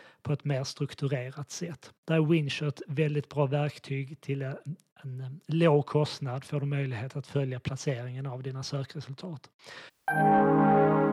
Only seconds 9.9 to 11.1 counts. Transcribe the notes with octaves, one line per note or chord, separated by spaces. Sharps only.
D#3 G#3 C#4 G5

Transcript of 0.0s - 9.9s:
på ett mer strukturerat sätt. Där är Winshot ett väldigt bra verktyg till en, en eh, låg kostnad får du möjlighet att följa placeringen av dina sökresultat.